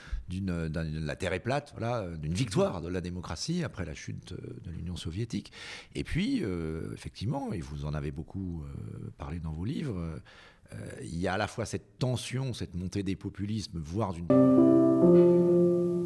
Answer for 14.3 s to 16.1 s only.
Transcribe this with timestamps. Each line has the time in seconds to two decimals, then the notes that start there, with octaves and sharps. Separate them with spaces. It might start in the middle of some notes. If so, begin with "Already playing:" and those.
Already playing: C3 D5
14.57 E4
15.02 F3
15.47 F3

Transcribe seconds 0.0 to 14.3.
d'une, la Terre est plate, voilà, d'une victoire de la démocratie après la chute de l'Union soviétique. Et puis, euh, effectivement, et vous en avez beaucoup euh, parlé dans vos livres, euh, il y a à la fois cette tension, cette montée des populismes, voire d'une